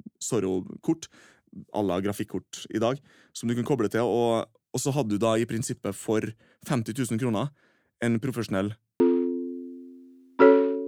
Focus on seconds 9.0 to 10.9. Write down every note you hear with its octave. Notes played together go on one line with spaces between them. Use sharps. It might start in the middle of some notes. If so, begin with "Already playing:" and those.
Already playing: C4 F4 A4
C#4 F#4 A4 C#5